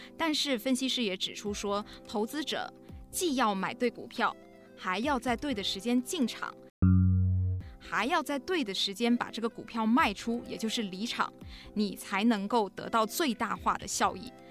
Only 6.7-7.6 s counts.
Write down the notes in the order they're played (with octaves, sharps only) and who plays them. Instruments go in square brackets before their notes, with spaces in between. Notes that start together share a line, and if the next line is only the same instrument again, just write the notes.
[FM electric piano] F#2